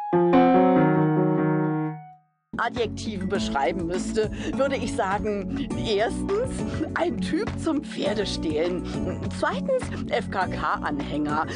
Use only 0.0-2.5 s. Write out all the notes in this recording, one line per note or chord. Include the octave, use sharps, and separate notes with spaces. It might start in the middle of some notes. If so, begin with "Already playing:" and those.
Already playing: G#5
F3
C4 F#5
F#3
D#3
D#3
F#3
D#3